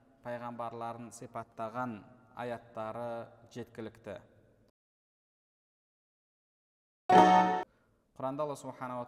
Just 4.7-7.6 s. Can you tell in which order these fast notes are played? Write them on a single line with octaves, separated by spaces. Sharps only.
F#4 F#3 A4 D#4